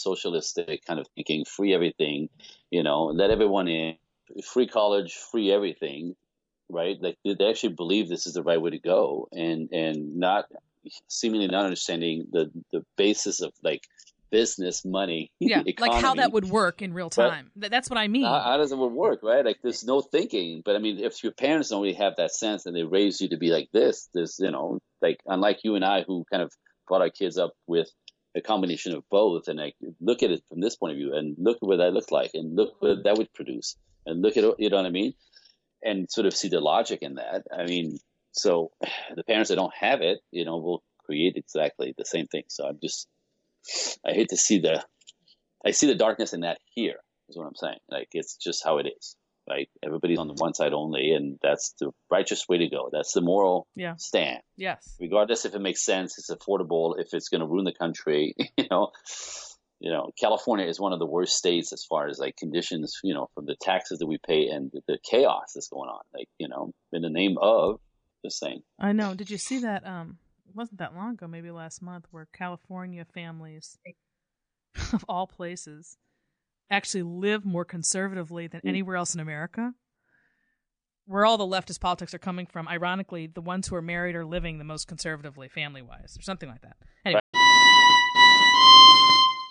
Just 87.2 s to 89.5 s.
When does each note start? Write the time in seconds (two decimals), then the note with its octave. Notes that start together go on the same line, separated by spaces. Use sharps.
87.37 B5
88.17 B5
88.57 C6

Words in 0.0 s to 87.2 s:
socialistic kind of thinking, free everything, you know, let everyone in, free college, free everything, right? Like they actually believe this is the right way to go, and and not seemingly not understanding the the basis of like business, money, yeah, economy. like how that would work in real time. But That's what I mean. How, how does it work, right? Like there's no thinking. But I mean, if your parents don't really have that sense and they raise you to be like this, there's you know, like unlike you and I, who kind of brought our kids up with a combination of both, and like look at it from this point of view, and look at what that looked like, and look what that would produce, and look at you know what I mean, and sort of see the logic in that. I mean, so the parents that don't have it, you know, will create exactly the same thing. So I'm just I hate to see the I see the darkness in that here is what I'm saying. Like it's just how it is. Right? Everybody's on the one side only, and that's the righteous way to go. That's the moral yeah. stand. Yes. Regardless if it makes sense, it's affordable, if it's going to ruin the country. You know, you know, California is one of the worst states as far as like conditions. You know, from the taxes that we pay and the, the chaos that's going on. Like you know, in the name of just saying. I know. Did you see that? Um, it wasn't that long ago, maybe last month, where California families of all places actually live more conservatively than mm. anywhere else in America. Where all the leftist politics are coming from, ironically, the ones who are married are living the most conservatively, family wise, or something like that. Anyway,